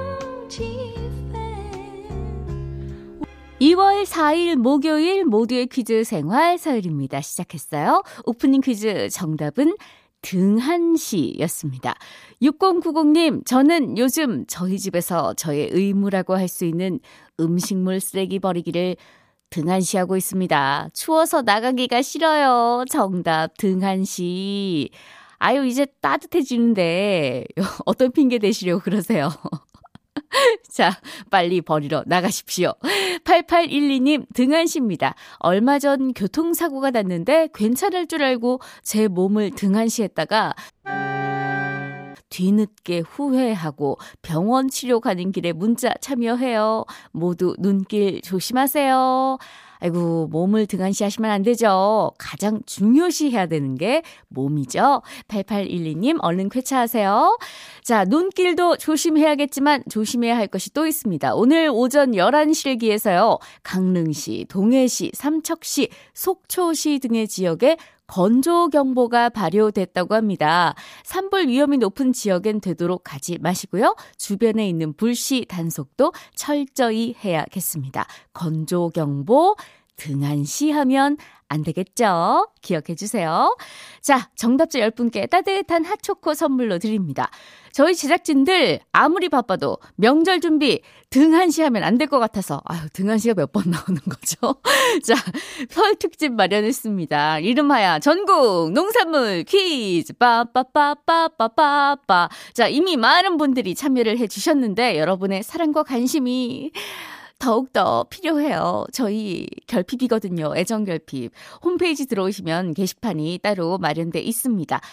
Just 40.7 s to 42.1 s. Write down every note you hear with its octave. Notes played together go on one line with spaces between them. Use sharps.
C#3 G3 F#4 G4 G5